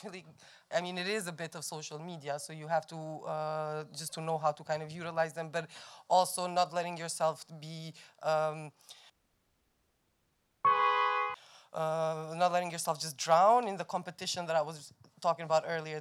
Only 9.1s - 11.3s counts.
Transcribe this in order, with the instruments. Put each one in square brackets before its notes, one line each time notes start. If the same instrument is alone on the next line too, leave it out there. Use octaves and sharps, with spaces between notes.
[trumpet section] G#4 B4 C6 [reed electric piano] C#6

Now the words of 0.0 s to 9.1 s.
really I mean, it is a bit of social media, so you have to uh, just to know how to kind of utilize them, but also not letting yourself be, um,